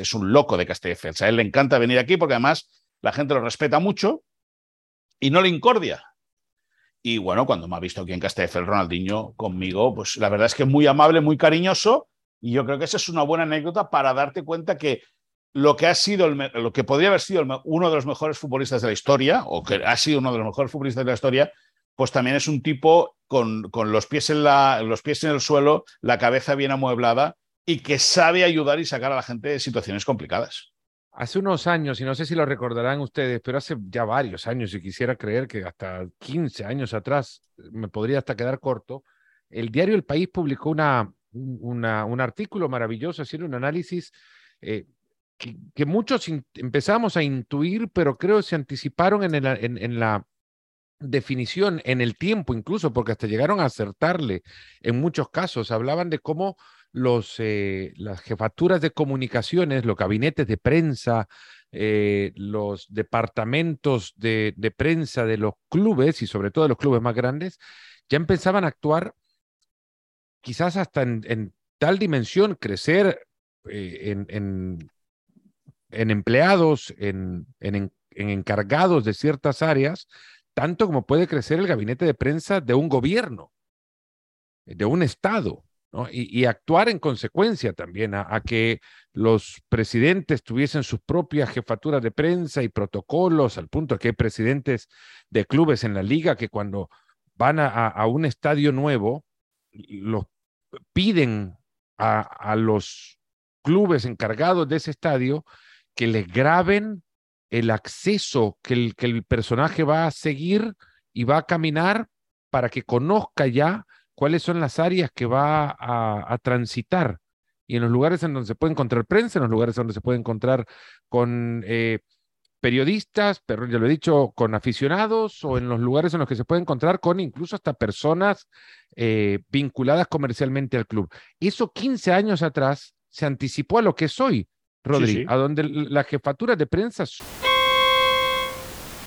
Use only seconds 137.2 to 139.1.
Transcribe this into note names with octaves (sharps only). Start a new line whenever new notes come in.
C5 C#6